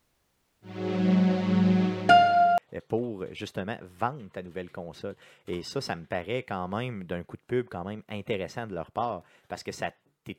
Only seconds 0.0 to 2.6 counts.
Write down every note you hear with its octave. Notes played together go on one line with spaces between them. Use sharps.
G#2 F#3
F5